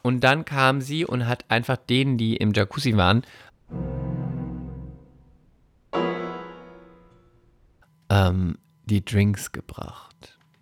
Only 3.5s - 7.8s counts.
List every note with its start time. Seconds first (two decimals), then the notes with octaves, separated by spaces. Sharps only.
3.70 C2 C3 D#3 F3 B3
5.93 F3 B3 E4 G#4 A#4 C#5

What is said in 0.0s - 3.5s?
Und dann kam sie und hat einfach denen, die im Jacuzzi waren,